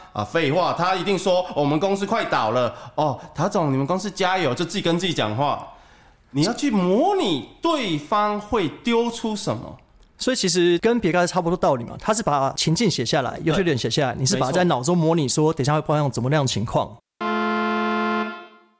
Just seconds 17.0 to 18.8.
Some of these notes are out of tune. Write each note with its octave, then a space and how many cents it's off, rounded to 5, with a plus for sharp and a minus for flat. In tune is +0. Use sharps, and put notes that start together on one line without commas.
A3 -30 F4 +0